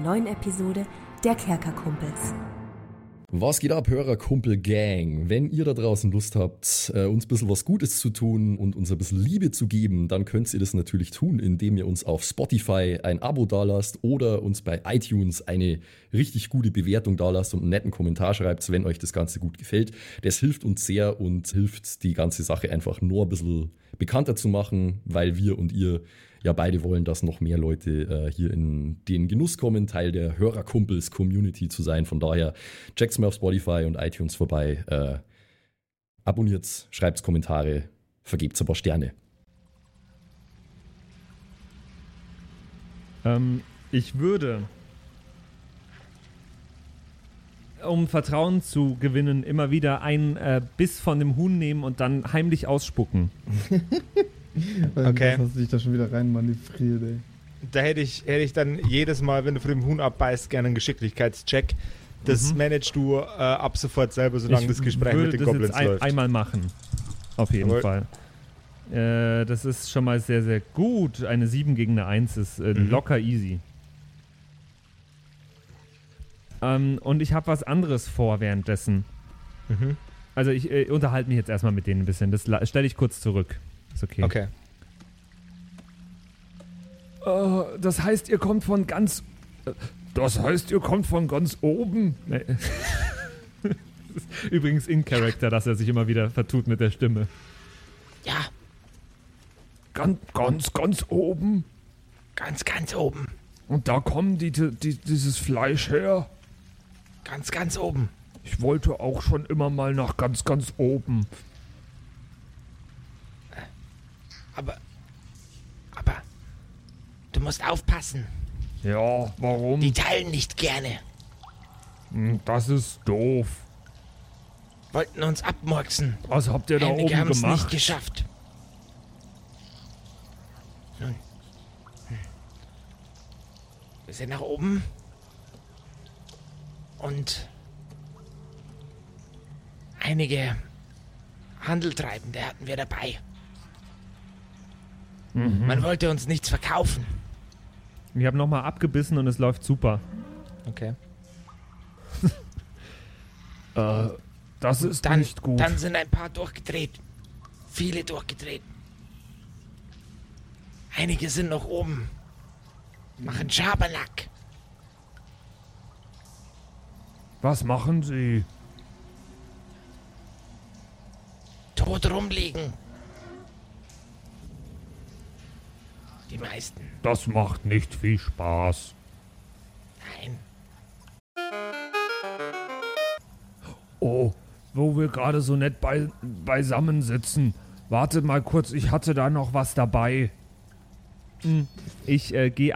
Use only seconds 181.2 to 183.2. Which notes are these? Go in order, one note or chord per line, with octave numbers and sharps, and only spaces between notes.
F4
G#3
D4
G#4
A#4
G3
D3
F#4
C4
A#4
D#5